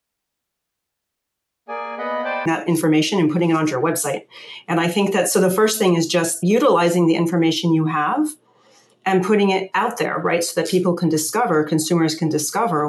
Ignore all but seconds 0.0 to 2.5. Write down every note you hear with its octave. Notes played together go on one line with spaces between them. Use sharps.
A#3 G#4 D5 G#5
B3 D#5 F#5 B5
C5 D5 G5 A5 B5